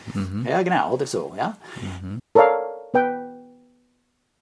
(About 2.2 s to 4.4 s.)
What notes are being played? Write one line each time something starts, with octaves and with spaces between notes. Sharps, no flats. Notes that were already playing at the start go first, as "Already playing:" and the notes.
A4 A#4 C#5 D5 F5
B3 B4 G5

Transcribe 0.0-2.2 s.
Mhm. Ja, genau, oder so. Ja. Mhm.